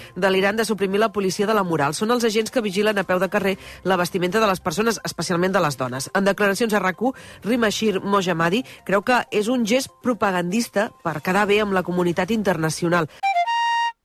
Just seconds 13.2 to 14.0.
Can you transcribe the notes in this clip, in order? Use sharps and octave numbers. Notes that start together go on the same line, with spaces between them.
G5
F5
A#5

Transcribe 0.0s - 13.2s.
de l'Iran de suprimir la policia de la moral. Són els agents que vigilen a peu de carrer la vestimenta de les persones, especialment de les dones. En declaracions a RAC1, Rimashir Mojamadi creu que és un gest propagandista per quedar bé amb la comunitat internacional.